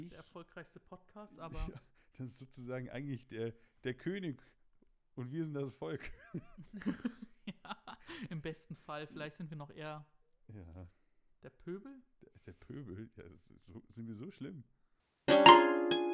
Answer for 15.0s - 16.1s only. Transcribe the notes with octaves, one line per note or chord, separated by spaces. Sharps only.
G3 C#4 D4
F4 G#4 A#5 C6
G#5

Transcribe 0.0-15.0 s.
Ist Ich- der erfolgreichste Podcast, aber Ja, das ist sozusagen eigentlich der, der König und wir sind das Volk. ja, im besten Fall. Vielleicht sind wir noch eher Ja, der Pöbel? der, der Pöbel, ja, so, sind wir so schlimm.